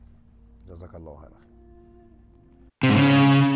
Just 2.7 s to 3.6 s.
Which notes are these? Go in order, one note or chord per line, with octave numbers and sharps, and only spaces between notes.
C3
G#2
C#3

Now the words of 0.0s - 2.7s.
Jazakallahu khairan.